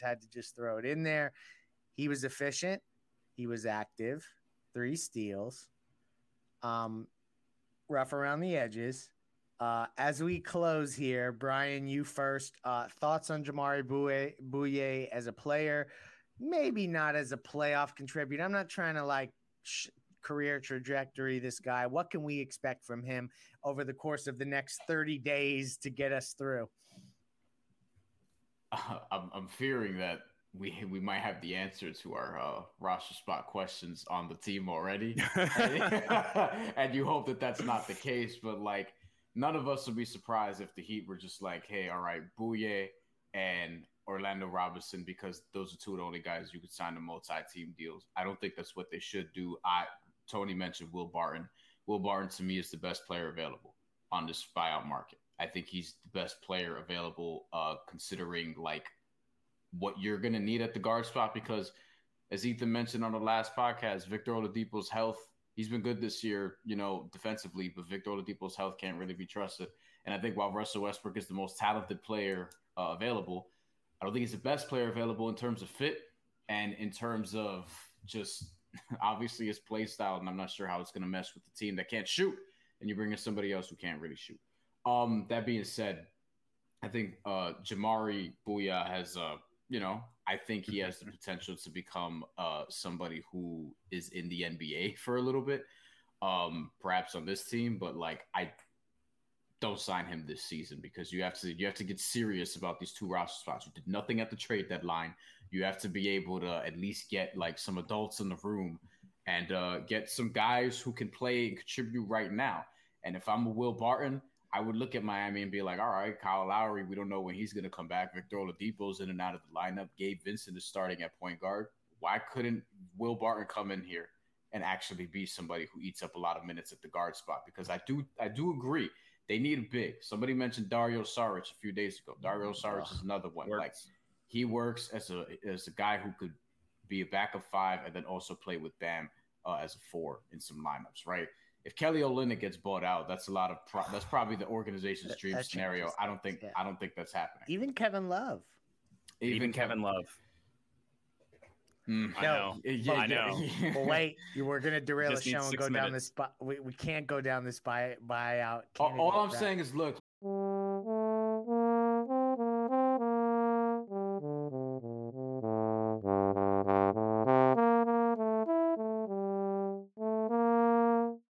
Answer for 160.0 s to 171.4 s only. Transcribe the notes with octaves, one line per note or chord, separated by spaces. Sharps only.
G3
A3
A#3
C4
A#3
C4
A#3
G3
D3
C3
A#2
C3
A2
G2
G2
G2
A2
C3
A#3
A#3
A3
E4
A3
G3
A3
A#3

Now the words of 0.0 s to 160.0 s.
had to just throw it in there. He was efficient. He was active. Three steals. Um, rough around the edges. Uh, as we close here, Brian, you first. Uh, thoughts on Jamaree Bouyea, Bouyea as a player? Maybe not as a playoff contributor. I'm not trying to like sh- career trajectory, this guy? What can we expect from him over the course of the next 30 days to get us through? Uh, I'm, I'm, fearing that we we might have the answer to our uh, roster spot questions on the team already, and you hope that that's not the case. But like, none of us would be surprised if the Heat were just like, "Hey, all right, Bouyea and Orlando Robinson because those are two of the only guys you could sign to multi-team deals. I don't think that's what they should do. I Tony mentioned Will Barton. Will Barton to me is the best player available on this buyout market. I think he's the best player available, uh, considering like what you're going to need at the guard spot. Because as Ethan mentioned on the last podcast, Victor Oladipo's health, he's been good this year, you know, defensively, but Victor Oladipo's health can't really be trusted. And I think while Russell Westbrook is the most talented player uh, available, I don't think he's the best player available in terms of fit and in terms of just obviously his play style, and I'm not sure how it's going to mesh with the team that can't shoot, and you bring in somebody else who can't really shoot. Um, that being said, I think uh, Jamaree Bouyea has, uh, you know, I think he has the potential to become uh, somebody who is in the NBA for a little bit, um, perhaps on this team. But like, I don't sign him this season because you have to you have to get serious about these two roster spots. You did nothing at the trade deadline. You have to be able to at least get like some adults in the room and uh, get some guys who can play and contribute right now. And if I'm a Will Barton, I would look at Miami and be like, all right, Kyle Lowry, we don't know when he's going to come back. Victor Oladipo's in and out of the lineup. Gabe Vincent is starting at point guard. Why couldn't Will Barton come in here and actually be somebody who eats up a lot of minutes at the guard spot? Because I do, I do agree they need a big. Somebody mentioned Dario Saric a few days ago. Dario Saric is another one. Works. Like he works as a as a guy who could be a backup five and then also play with Bam uh, as a four in some lineups, right? If Kelly Olynyk gets bought out, that's a lot of pro- that's probably the organization's dream scenario. I don't think yeah. I don't think that's happening. Even Kevin Love. Even, Even Kevin, Kevin Love. Mm, I know. Yeah, I know. well, wait, you were going to derail the show and go minutes. down this. Buy, we, we can't go down this buy buyout. All, all I'm saying is, look,